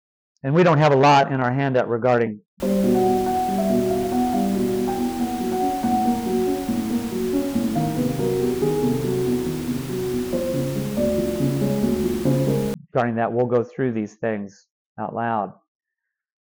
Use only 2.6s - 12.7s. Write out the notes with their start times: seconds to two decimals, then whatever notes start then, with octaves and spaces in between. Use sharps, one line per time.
2.62 G3 C5
2.84 B2
2.94 F#5
3.05 E2
3.26 E2 F#5
3.48 G3
3.58 E5
3.70 B2
3.90 E2 F5
4.03 F5
4.12 E2 F#5
4.33 G3 F5
4.54 B2
4.76 E2
4.87 G5
4.98 E2
5.19 A#3 F#5
5.40 F#3
5.52 F#5
5.62 C#4
5.83 A2 F#5
6.05 A#3
6.26 F#3
6.47 C#4
6.68 A2
6.90 A#3
7.11 F#3
7.33 C#4
7.55 A2
7.75 D#3 F5
7.96 C3 B4
8.19 F#3 A#4
8.39 E2 G4
8.62 D#3 G#4
8.83 C3 A4
9.04 F#3
9.25 E2
9.46 D#3
9.68 C3
9.89 F#3
10.11 E2
10.33 F3 C5
10.53 C#3
10.75 G#3
10.97 D2 D5
11.18 F3
11.40 C#3
11.61 G#3 C#5
11.82 D2
12.04 F3
12.25 C#3 C5
12.46 G#3 A#4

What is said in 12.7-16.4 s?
regarding that. We'll go through these things out loud.